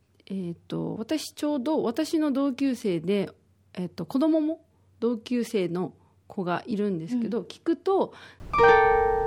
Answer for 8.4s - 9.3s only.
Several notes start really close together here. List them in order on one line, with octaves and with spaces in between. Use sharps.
D6 A#4 G5 A4